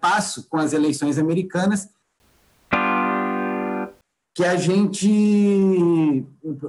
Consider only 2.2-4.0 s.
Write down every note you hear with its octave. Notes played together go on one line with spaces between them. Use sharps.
G3 B3 D4 F4 G4